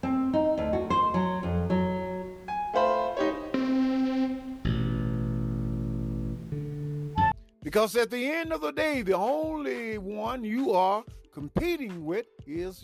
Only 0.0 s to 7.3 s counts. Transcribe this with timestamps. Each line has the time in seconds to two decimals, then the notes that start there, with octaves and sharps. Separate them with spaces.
0.03 C4
0.33 D#4
0.57 D2
0.73 F#4
0.90 C5
1.14 F#3
1.43 F2
1.70 F#3
2.48 G#5
2.73 A3 F4 C5 B5
3.17 D#4 G4 C#5
3.54 C4
4.64 A1 B2
6.52 D3
7.17 F#2 F#3 A5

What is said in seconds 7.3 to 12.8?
Because at the end of the day, the only one you are competing with is